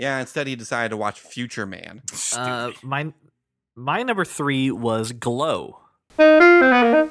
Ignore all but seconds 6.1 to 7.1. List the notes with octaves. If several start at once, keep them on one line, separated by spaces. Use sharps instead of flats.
D#4
F4
C4
B3
A#3
D#4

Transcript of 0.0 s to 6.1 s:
yeah, instead he decided to watch Future Man. Uh, my my number three was Glow